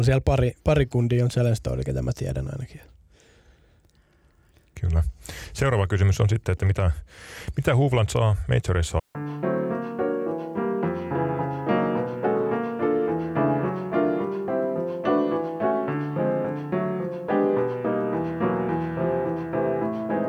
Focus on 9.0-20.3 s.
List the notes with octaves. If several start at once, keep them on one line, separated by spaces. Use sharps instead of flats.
D3
F#3 A3 C4 E4
A#3
D4 F#4 A#4 C#5
E3
G3 A#3
F2
C#3 E3
C#3
F#3 A#3 D#4
B2
G#3 C#4 F#4 A4
A#3
D4 F4 A4
E2
C#3 E3 A3 D4
F#3
A3 D4 F4 A#4
G3
C4 E4 G4
F3
A3 D4 F#4 B4
E3
A3 C#4 F#4
D3
F3 G#3 C4
D3
F#3 A3
F3
G#3 B3 D4 G4
B2
G3 A#3 D#4
E2
B2 F#3 A#3
E2
C3 F3
E2
C3 E3 A3
A2
E3 G#3 C4 D#4